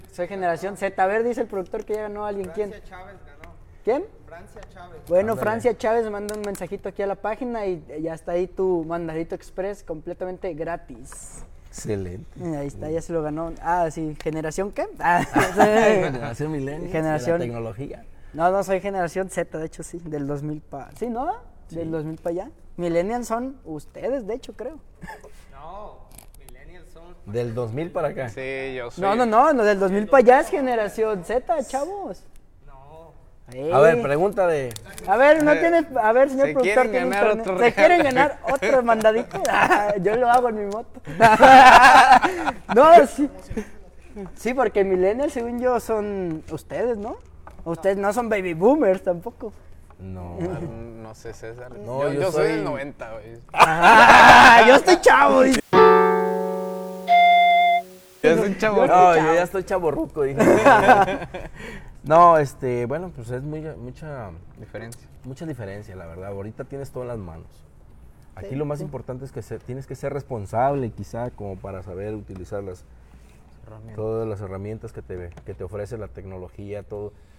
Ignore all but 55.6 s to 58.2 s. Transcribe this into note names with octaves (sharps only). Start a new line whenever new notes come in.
F#3 G4 A4
F5